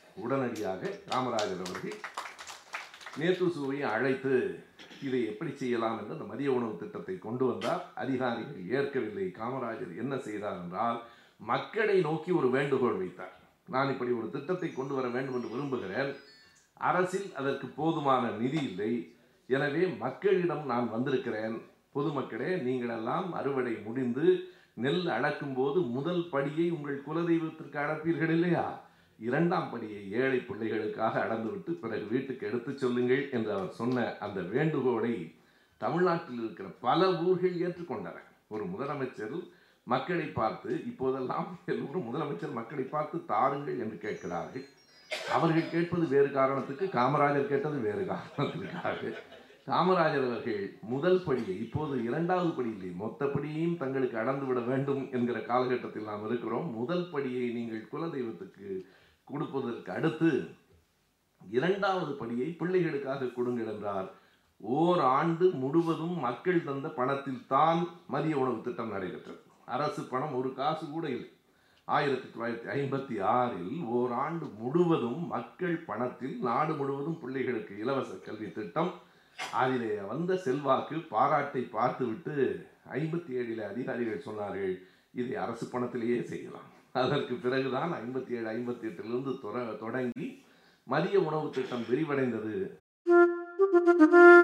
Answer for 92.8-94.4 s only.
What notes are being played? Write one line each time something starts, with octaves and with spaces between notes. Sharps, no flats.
F4
G4
F4
F4
D#4
F4